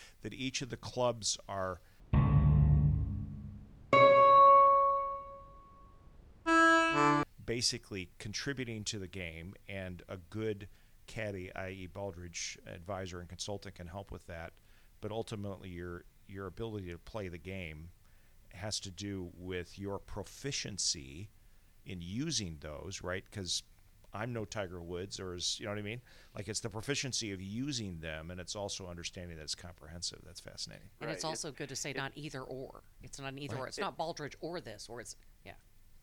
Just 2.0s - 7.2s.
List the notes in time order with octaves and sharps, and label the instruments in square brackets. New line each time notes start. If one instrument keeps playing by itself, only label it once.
[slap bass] G1 C#2 A2
[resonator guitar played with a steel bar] C#5
[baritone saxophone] E4
D3